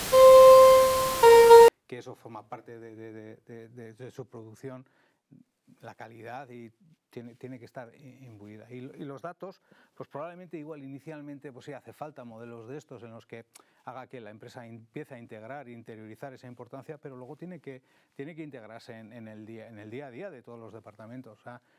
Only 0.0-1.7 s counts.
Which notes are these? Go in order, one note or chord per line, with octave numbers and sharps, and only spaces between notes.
C5
A#4
A#4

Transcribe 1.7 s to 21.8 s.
que, eso forma parte de, de su producción, la calidad y tiene, tiene que estar imbuida. Y, los datos, pues probablemente igual inicialmente, pues sí, hace falta modelos de estos en los que haga que la empresa empiece a integrar, interiorizar esa importancia, pero luego tiene que, tiene que integrarse en, el día, en el día a día de todos los departamentos. O sea,